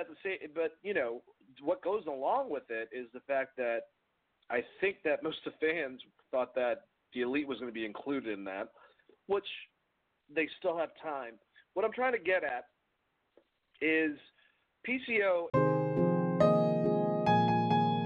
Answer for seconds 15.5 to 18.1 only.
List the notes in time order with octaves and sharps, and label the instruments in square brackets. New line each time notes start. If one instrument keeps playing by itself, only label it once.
[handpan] C3 D#3 C4 D#4 G#4 [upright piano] C5
[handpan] F3 C4 F4 G#4
[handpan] D#3 A#3 G#4 [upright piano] D#5
[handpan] G#3 C4 F4 G#4
[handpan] A#2 F3 A#3 G#4 [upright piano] G#5
[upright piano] G#5
[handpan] D#3 A#3 G#4 [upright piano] G#5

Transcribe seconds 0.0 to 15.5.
at the same, but you know, what goes along with it is the fact that I think that most of the fans thought that the elite was going to be included in that, which they still have time. What I'm trying to get at is PCO